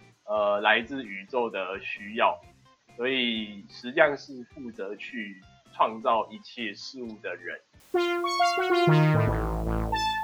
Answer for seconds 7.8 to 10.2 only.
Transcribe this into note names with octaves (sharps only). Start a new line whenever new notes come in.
F4
C#6
F5
F#4
F4
D#3
A2
A1
A1
A5